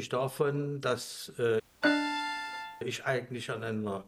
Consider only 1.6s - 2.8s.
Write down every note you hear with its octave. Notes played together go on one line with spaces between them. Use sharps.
D4 D#5 F5 A5 F#6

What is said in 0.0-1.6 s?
ich davon, dass äh,